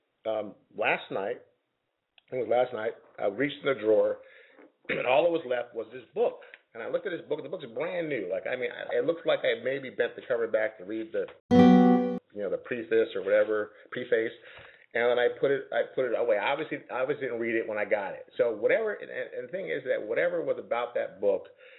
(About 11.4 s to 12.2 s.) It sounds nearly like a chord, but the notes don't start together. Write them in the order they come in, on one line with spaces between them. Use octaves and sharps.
B3 F#3 G4